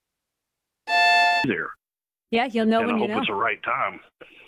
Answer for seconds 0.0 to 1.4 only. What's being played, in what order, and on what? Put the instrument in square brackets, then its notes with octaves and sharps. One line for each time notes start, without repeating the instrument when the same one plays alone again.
[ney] F5 [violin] A5